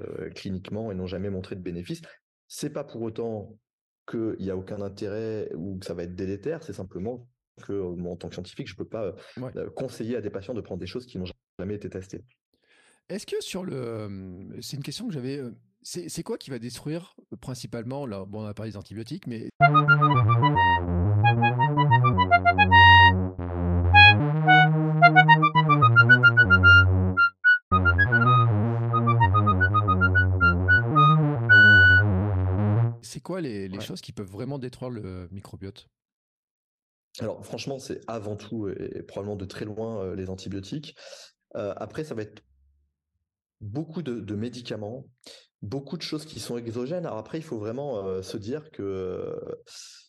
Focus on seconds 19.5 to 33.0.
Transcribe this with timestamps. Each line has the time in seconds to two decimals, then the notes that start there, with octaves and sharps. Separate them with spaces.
19.60 D3 F5
19.74 D#6
19.88 D3 F6
20.01 D#6
20.09 B5
20.14 B2 D6
20.23 G#2
20.28 A#2 D6
20.42 D3 B5
20.55 F#2 A#5
20.69 F2
20.87 F2
21.05 G#2
21.23 A#2 G#5
21.37 A#2 G#5
21.50 B2
21.59 A#5
21.63 D3
21.76 D3 B5
21.90 A#2 A#5
21.95 B2
22.04 D6
22.13 F#2 B5
22.30 F5
22.45 F5
22.58 G#5
22.71 A#5
23.39 F2
23.84 F2
23.93 F#2 G#5
24.06 G#2
24.20 D3
24.33 D#3
24.46 F#5
25.01 F5
25.15 F#5
25.28 A#5
25.42 D6
25.55 D#3 B5
25.69 D3 D6
25.82 A#2 D#6
25.96 F6
25.99 A#2
26.09 B2 F#6
26.23 F6
26.27 A#2
26.37 F#6
26.45 F#2 F6
26.63 F6
27.17 F6
27.44 F#6
27.72 F#2 D#6
27.85 F2 F6
27.98 F#2 G#6
28.06 B2
28.12 A#2 F#6
28.20 F6
28.25 B2 D#6
28.39 A#2
28.51 G#2
28.63 A#2
28.93 D#6
29.06 D6
29.20 A#5
29.24 F#2
29.33 G#2 D#6
29.46 D#6
29.51 F#2
29.60 F#6
29.70 G#2 D#6
29.88 F#2 D#6
30.01 F6
30.15 F#6
30.41 F2 F6
30.59 F#2
30.68 F#6
30.77 A#2
30.91 D#3
30.96 D3 D#6
31.09 D#3
31.23 D3
31.36 A#2
31.49 G#2 F#6
31.64 G#2
31.77 F#2
31.90 F#2
32.00 G#2
32.11 F#2
32.21 G#2
32.32 F#2
32.58 G#2
32.76 A#2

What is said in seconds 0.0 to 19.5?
cliniquement et n'ont jamais montré de bénéfices. C'est pas pour autant qu'il n'y a aucun intérêt ou que ça va être délétère, c'est simplement que moi, en tant que scientifique, je ne peux pas euh, conseiller à des patients de prendre des choses qui n'ont jamais été testées. Est-ce que sur le... Euh, c'est une question que j'avais... Euh, c'est quoi qui va détruire principalement, là, bon, on a parlé des antibiotiques, mais